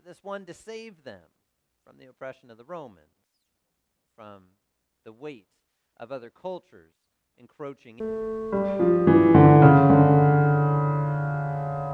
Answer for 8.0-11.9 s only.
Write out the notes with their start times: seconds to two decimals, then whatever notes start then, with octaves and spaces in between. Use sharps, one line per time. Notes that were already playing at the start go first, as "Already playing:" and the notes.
Already playing: A3
8.52 G3
8.80 F3
9.07 E3
9.35 D3
9.62 C#3
9.90 D3